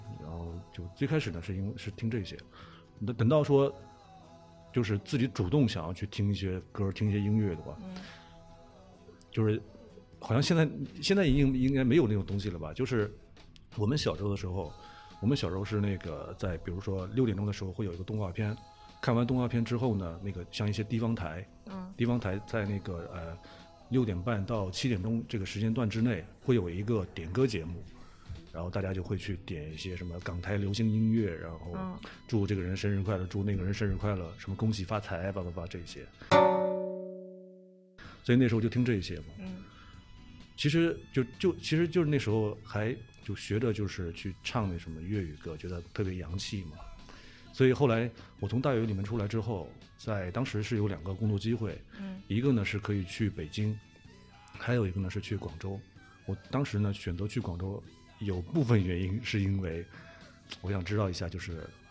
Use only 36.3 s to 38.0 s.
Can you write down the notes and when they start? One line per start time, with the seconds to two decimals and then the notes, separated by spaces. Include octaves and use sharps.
36.31 F#3 D4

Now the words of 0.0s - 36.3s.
然后就最开始呢是因为是听这些，等等到说，就是自己主动想要去听一些歌、听一些音乐的话，嗯就是好像现在现在已经应该没有那种东西了吧？就是我们小时候的时候，我们小时候是那个在比如说六点钟的时候会有一个动画片，看完动画片之后呢，那个像一些地方台，嗯地方台在那个呃六点半到七点钟这个时间段之内会有一个点歌节目，然后大家就会去点一些什么港台流行音乐，然后嗯祝这个人生日快乐，祝那个人生日快乐，什么恭喜发财，叭叭叭这些，